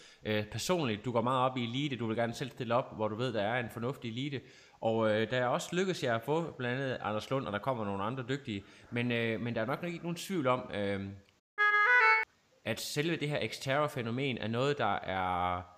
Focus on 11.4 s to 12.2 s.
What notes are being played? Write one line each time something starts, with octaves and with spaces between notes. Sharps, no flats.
G#4
G#4
B4
A4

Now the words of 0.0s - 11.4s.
øh, personligt, du går meget op i elite, du vil gerne selv stille op, hvor du ved, der er en fornuftig elite, og øh, der er også lykkedes jeg at få blandt andet Anders Lund, og der kommer nogle andre dygtige, men, øh, men der er nok ikke nogen tvivl om, øh,